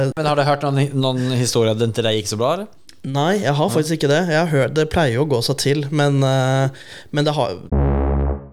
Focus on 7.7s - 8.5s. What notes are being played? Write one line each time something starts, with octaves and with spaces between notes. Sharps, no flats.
C#2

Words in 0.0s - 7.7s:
Men har du hørt noen, noen historier den til deg gikk så bra? eller? Nei, jeg har faktisk ikke det. Jeg har hørt, Det pleier jo å gå seg til, men, eh, men det har